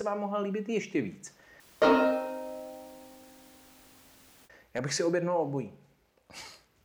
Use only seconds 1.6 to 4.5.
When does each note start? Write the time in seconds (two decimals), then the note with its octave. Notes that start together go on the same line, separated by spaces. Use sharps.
1.82 C4 D#4 A#4 D#5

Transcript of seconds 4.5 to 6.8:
Já bych si objednal obojí.